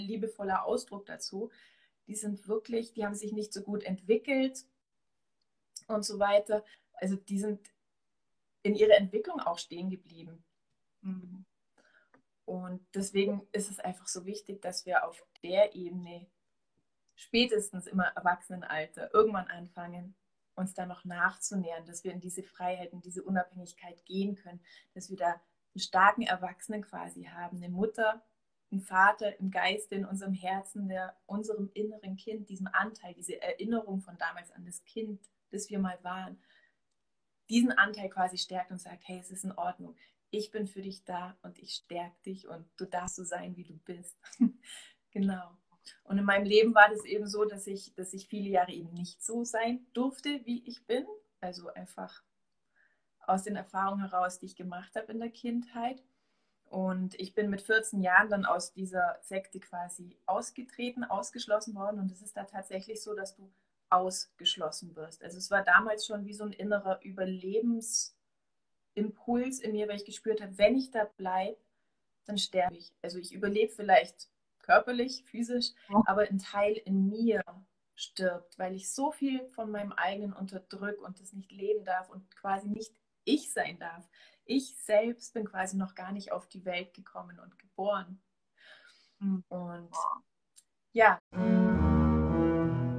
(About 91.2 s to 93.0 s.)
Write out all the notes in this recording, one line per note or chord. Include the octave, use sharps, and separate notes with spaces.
F#3 A3
D#2 A#3
E3
B2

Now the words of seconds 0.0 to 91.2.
liebevoller Ausdruck dazu, die sind wirklich, die haben sich nicht so gut entwickelt und so weiter. Also die sind in ihrer Entwicklung auch stehen geblieben. Mhm. Und deswegen ist es einfach so wichtig, dass wir auf der Ebene spätestens im Erwachsenenalter irgendwann anfangen, uns da noch nachzunähern, dass wir in diese Freiheit, in diese Unabhängigkeit gehen können, dass wir da einen starken Erwachsenen quasi haben, eine Mutter, einen Vater im Geiste, in unserem Herzen, der unserem inneren Kind, diesem Anteil, diese Erinnerung von damals an das Kind, das wir mal waren, diesen Anteil quasi stärkt und sagt, hey, es ist in Ordnung. Ich bin für dich da und ich stärke dich und du darfst so sein, wie du bist. genau. Und in meinem Leben war das eben so, dass ich, dass ich viele Jahre eben nicht so sein durfte, wie ich bin. Also einfach aus den Erfahrungen heraus, die ich gemacht habe in der Kindheit. Und ich bin mit 14 Jahren dann aus dieser Sekte quasi ausgetreten, ausgeschlossen worden. Und es ist da tatsächlich so, dass du ausgeschlossen wirst. Also es war damals schon wie so ein innerer Überlebensimpuls in mir, weil ich gespürt habe, wenn ich da bleibe, dann sterbe ich. Also ich überlebe vielleicht körperlich, physisch, ja. aber ein Teil in mir stirbt, weil ich so viel von meinem eigenen unterdrück und das nicht leben darf und quasi nicht ich sein darf. Ich selbst bin quasi noch gar nicht auf die Welt gekommen und geboren. Mhm. Und ja,